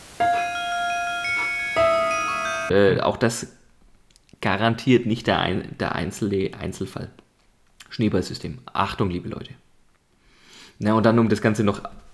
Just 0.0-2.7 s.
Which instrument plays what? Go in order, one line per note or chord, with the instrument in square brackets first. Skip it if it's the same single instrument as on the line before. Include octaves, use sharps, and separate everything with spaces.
[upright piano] F5 [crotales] G#6
[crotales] D#7
F6
F6
D#7
F6
C#7
C#7
G#6
[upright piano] E5 [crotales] D#6
[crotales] D#6
D#7
C#6
G6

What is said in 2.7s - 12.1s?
äh, auch das garantiert nicht der, ein, der einzelne Einzelfall. Schneeballsystem. Achtung, liebe Leute. Na, und dann, um das Ganze noch